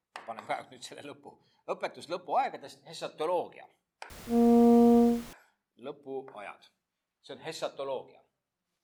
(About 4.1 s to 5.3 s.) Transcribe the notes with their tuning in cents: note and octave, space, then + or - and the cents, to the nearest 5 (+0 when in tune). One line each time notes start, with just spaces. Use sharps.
A#3 +20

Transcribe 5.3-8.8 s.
lõpuajad. see on hessatoloogia.